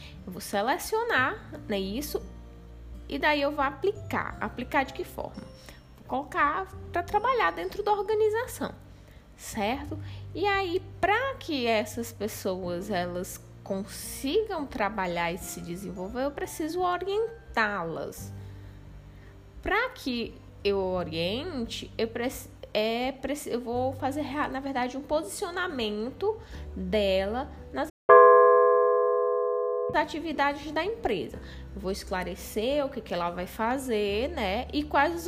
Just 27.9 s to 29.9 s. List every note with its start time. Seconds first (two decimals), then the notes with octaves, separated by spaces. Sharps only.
28.09 G#4 B4 E5 C6 D6 G#6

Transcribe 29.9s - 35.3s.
atividades da empresa. Vou esclarecer o que, que ela vai fazer, né? E quais os